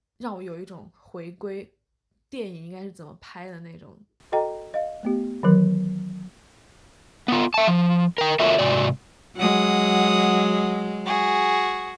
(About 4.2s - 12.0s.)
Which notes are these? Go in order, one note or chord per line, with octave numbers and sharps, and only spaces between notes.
F#4 A4 D#5 G5 A#5
D#5 F5
A3 B3 G4
D#3 E3 F#3 A#4
B3 F4
E5 A5
F3
A#4 G5
F4 F#4 A4 A#4 C#5 E5
G#2 C3 F#4 D5
F#3 G#3 F#5 D#6
F#4 G#4